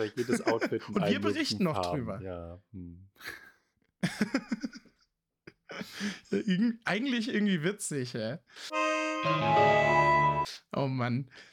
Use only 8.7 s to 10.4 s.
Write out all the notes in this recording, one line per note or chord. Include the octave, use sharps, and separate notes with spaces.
D#4 C5
D#3 E4 C#5 C6 F6
F2 A2 E5 G#5
D2 D4 F#4 G#4 D#5
F4 B5